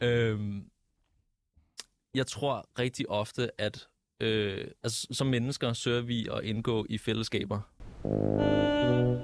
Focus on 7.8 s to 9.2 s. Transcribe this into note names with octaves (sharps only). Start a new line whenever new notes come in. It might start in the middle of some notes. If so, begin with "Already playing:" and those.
G#1
D4
B2